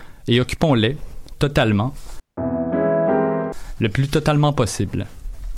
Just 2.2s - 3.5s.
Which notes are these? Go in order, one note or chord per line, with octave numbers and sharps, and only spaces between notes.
E2 C3 E3
E3 G#3 C#4 E4
E3 G#3 C4 G4 A#4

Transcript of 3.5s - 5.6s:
le plus totalement possible.